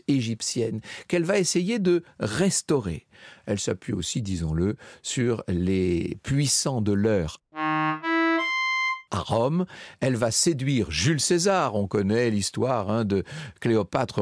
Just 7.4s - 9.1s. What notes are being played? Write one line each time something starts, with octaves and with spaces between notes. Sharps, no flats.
D#3
E4
C6